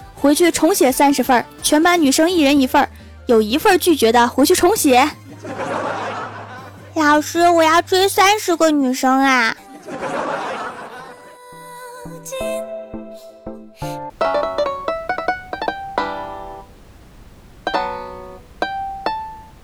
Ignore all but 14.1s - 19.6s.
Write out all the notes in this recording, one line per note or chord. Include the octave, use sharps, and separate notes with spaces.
F#3 C#4 E5
D5
E5
D5
C#5
E5
F#5
E5
F#5
G5
A5
G5
E3 G3 D4 B5
G5
F#3 B3 A5
G5
A5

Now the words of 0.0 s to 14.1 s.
回去重写三十份，全班女生一人一份，有一份拒绝的回去重写。老师，我要追三十个女生啊！